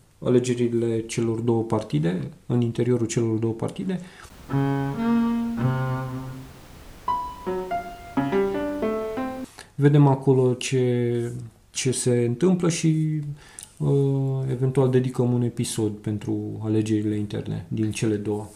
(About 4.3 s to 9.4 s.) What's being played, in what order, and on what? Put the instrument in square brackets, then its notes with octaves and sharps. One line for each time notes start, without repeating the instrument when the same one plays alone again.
[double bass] C#3
A#3
C3
[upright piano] B5
F#3
F5
C#3
G3
D4
A3
C4